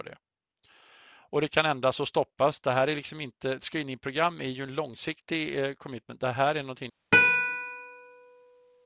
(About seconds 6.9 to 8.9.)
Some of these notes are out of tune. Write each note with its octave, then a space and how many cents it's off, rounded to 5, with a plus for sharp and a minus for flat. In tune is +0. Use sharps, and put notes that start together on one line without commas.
B4 +0